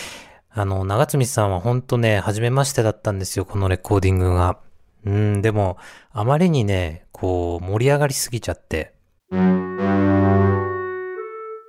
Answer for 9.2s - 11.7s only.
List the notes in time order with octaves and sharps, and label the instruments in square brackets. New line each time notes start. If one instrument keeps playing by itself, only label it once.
[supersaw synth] F#2 [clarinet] F#4
[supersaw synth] G2
[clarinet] A4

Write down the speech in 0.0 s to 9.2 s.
あの、長積さんは本当ね、初めましてだったんですよ、このレコーディングが。うん、でも、あまりにね、こう、盛り上がりすぎちゃって、